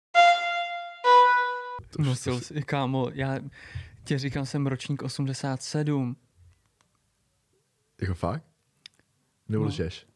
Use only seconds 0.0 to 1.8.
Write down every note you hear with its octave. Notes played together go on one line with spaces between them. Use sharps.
F5
B4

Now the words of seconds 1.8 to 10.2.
to Nosil to, si, kámo, já tě říkám, jsem ročník 87. Jako fakt? Nebo lžeš?